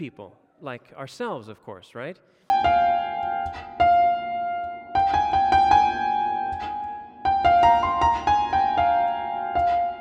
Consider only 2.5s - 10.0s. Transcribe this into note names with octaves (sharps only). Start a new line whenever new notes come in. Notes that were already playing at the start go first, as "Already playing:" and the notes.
Already playing: G5 G#5
F5
F5
G5
G#5
G5
G5
G#5
G5
F5
A#5
C6
A#5
G#5
G5
F5
F5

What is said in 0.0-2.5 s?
people, like ourselves, of course, right?